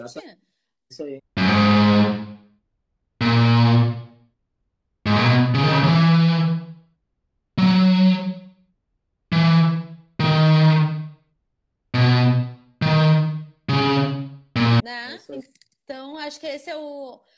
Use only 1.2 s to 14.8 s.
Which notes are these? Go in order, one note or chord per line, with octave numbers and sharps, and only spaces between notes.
F#2
G#2
A#2
G#2
A#2
B2
C#3
D#3
C#3
E3
F#3
E3
D#3
B2
D#3
C#3
A#2